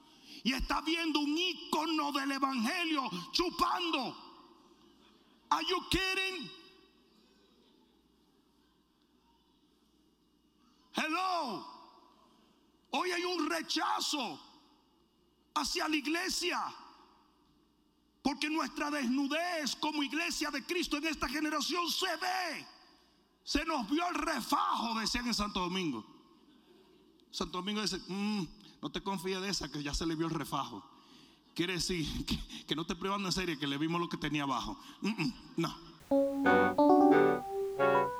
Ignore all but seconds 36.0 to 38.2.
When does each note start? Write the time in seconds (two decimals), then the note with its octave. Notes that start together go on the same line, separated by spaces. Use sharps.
36.11 C#4
36.44 G2 F#3 B3 F#4
36.78 D4
36.89 F#4
37.01 G4
37.11 D3 F#3 B3 D4
37.79 C#3 G3 C#4 F#4
37.95 B4